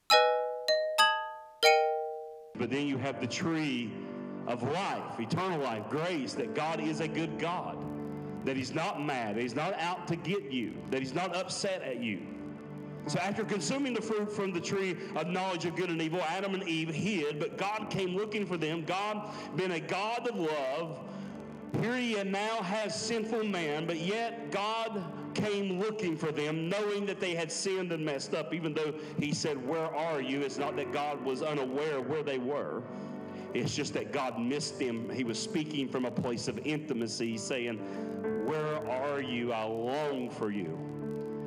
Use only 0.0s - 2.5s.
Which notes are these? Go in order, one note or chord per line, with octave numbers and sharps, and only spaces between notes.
B4 D#5 G#5 E6
D#5
A5 D#6 G#6 F#7
A#4 D#5 G5 C#7 D#7